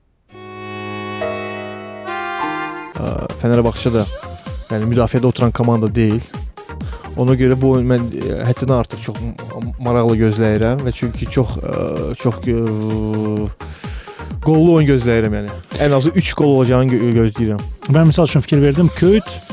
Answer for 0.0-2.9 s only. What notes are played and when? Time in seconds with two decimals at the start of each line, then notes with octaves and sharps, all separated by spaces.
0.33 G#2 F#4
1.21 A#4 D#5 E5
2.06 F4 G4
2.39 D#3 A5 C6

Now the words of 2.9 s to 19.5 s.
Fənərbağçə də yəni müdafiədə oturan komanda deyil. Ona görə bu oyun mən həddindən artıq çox maraqlı gözləyirəm və çünki çox çox qollu oyun gözləyirəm yəni. Ən azı 3 qol olacağını gözləyirəm. Mən məsəl üçün fikir verdim, Köyt